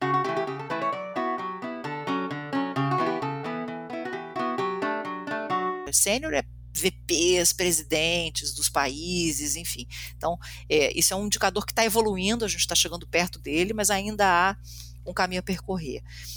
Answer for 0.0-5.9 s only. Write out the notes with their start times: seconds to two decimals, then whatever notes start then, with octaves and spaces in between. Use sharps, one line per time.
0.01 C#3 F#4
0.14 F#4
0.24 E3 A3 E4 G4
0.36 G4
0.47 C#3 G4
0.59 A4
0.70 E3 A3 E4 B4
0.82 C#5
0.92 F#3 D5
1.16 B3 E4 F#4
1.38 F#3 G4
1.62 B3 E4
1.84 D3 A4
2.07 F#3 C#4
2.31 D3
2.53 F#3 C#4
2.76 C#3 G4
2.91 F#4
2.98 E3 B3 E4
3.06 G4
3.22 C#3 A4
3.44 E3 B3 E4
3.68 E3
3.90 B3 E4
4.05 F#4
4.13 E3 G4
4.36 B3 E4 F#4
4.58 F#3 G4
4.82 A3 D4
5.05 F#3
5.27 A3 D4
5.50 F#3 F#4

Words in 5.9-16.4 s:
Sênior é VPs, presidentes dos países, enfim. Então, é, isso é um indicador que está evoluindo, a gente está chegando perto dele, mas ainda há um caminho a percorrer.